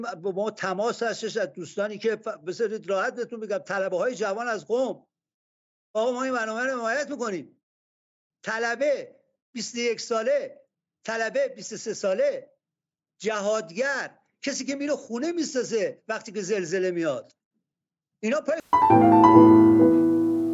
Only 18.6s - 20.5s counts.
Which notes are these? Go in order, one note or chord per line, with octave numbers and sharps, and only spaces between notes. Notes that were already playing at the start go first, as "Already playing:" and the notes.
B5
A5
A2 E3 B3 G5
F5
A5
B5
A2 E3 B3
E3 B3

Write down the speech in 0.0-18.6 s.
با ما تماس هستش از دوستانی که بذارید راحت بهتون بگم طلبه های جوان از قوم. آقا ما این برنامه رو حمایت می‌کنیم. طلبه 21 ساله طلبه 23 ساله جهادگر کسی که میره خونه می‌سازه وقتی که زلزله میاد. اینا پای